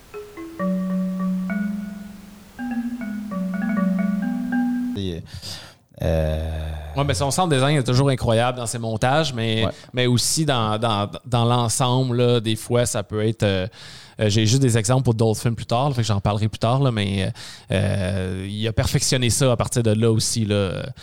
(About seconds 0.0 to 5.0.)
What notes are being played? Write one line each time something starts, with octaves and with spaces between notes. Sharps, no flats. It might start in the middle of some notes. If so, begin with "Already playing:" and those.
G#4
E4
F#3
F#3
F#3
G#3
B3
A#3
G#3
F#3
G#3
A#3
G#3
F#3
G#3
B3
B3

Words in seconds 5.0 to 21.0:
il euh, Ouais, mais son sound design est toujours incroyable dans ses montages, mais, Ouais. mais aussi dans, dans, dans l'ensemble, des fois, ça peut être. euh, euh, J'ai juste des exemples pour d'autres films plus tard, là, fait que j'en parlerai plus tard, là, mais euh, il a perfectionné ça à partir de là aussi, là,